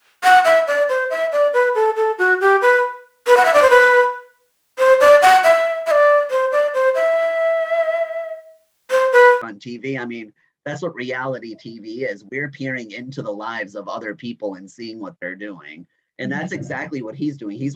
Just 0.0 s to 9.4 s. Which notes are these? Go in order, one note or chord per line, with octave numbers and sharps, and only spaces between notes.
F#5
E5
D5
C5
E5
D5
B4
A4
A4
F#4
G4
B4
B4
F#5
E5
D5
C5
B4
C5
D5
F#5
E5
E5
D5
C5
D5
C5
E5
C5
B4